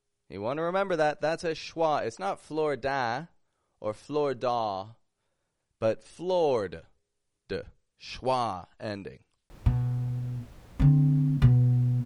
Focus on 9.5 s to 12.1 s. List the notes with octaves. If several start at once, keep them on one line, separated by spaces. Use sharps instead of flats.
B2
D3 C4
B2 B3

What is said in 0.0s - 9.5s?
You want to remember that. That's a schwa. It's not Florida or Florida, but Florida. Schwa ending.